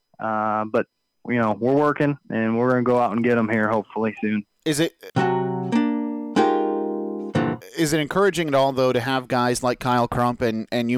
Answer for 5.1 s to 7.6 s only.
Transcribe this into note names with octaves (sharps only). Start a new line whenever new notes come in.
C3 F#3 F#4 A5
A#3 D4
G#3 C#4 D#4 F4 G4 A#4
G2 A#2 D3 E3 F3